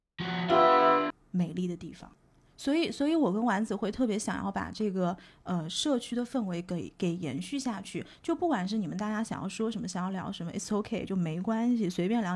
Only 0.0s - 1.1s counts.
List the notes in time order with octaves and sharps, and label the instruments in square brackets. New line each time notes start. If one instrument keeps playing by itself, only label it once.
[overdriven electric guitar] F3 F#4
[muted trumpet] B3 [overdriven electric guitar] D4 C6 [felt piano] F4 G4 [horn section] E5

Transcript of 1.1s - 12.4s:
美丽的地方。所以，所以我跟丸子会特别想要把这个呃社区的氛围给给延续下去。就不管是你们大家想要说什么，想要聊什么，it's okay，就没关系，随便聊。